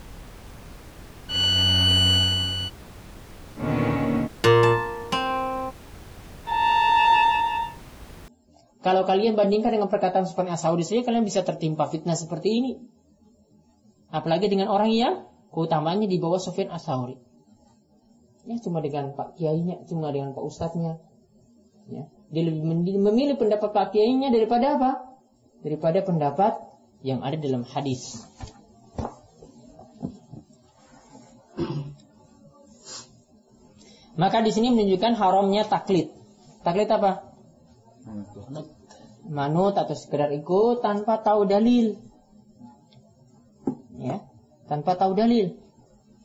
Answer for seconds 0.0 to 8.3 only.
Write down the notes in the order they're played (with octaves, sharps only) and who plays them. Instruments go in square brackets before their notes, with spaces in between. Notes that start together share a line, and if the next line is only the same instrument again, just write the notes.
[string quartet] F#2 F#6
[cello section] D#2 A#2 D3 D#3 B3 C#4
[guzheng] A#2
A5
C4
[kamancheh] A5 A#5